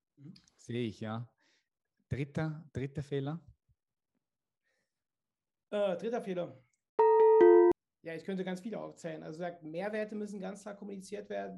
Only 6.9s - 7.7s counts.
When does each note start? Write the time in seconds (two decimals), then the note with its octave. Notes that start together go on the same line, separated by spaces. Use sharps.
6.99 A4 A#5
7.20 A4
7.41 F4